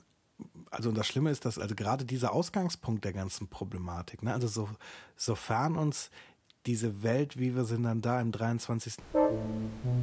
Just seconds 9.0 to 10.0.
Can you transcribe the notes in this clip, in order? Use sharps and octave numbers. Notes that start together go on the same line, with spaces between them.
D#4 A4 C5 D5
A2
B2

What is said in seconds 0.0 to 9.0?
also das Schlimme ist, dass also gerade dieser Ausgangspunkt der ganzen Problematik, ne, also so, sofern uns diese Welt, wie wir sie dann da im 23.